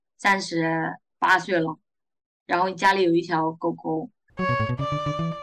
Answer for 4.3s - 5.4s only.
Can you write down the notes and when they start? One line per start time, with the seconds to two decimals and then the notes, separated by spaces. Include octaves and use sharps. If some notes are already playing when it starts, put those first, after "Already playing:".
4.39 F#3 C#5
4.49 B2
4.60 A2
4.69 B2
4.79 C#3 D5
4.92 D3
5.06 D3
5.19 E3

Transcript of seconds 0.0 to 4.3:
三十八岁了，然后家里有一条狗狗，